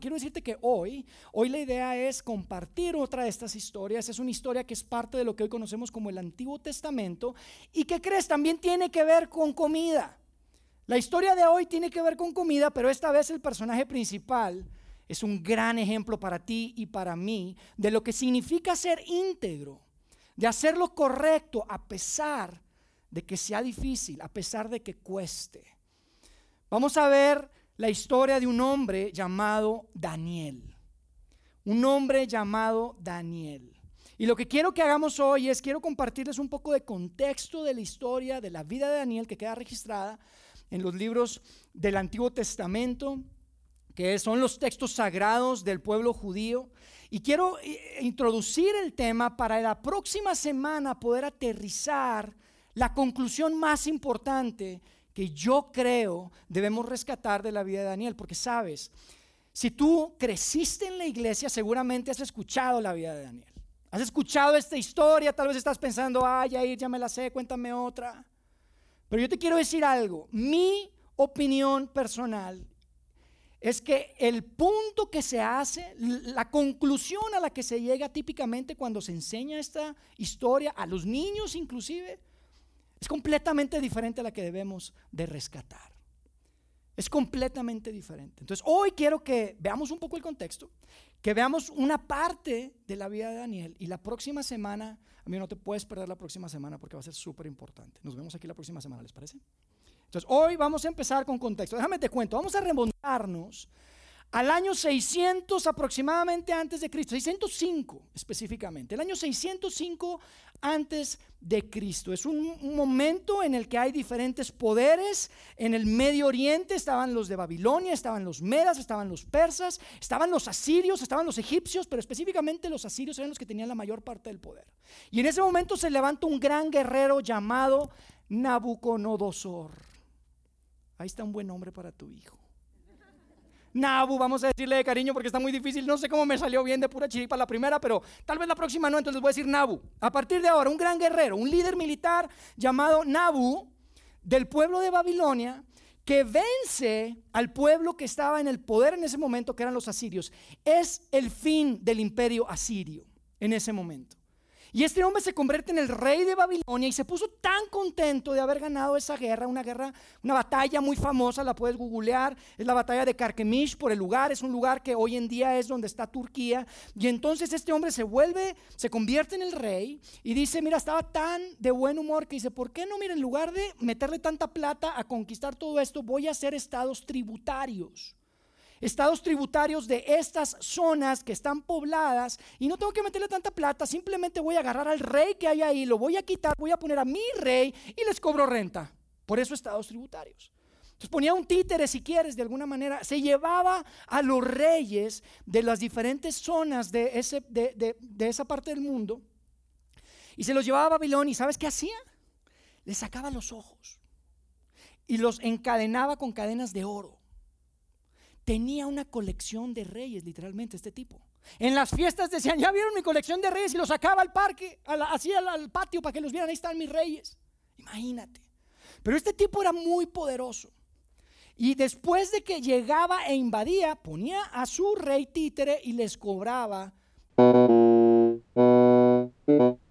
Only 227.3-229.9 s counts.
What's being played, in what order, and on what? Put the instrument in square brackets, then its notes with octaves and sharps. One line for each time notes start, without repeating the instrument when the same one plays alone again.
[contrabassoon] B2
B2
A#2
B2
D3
B2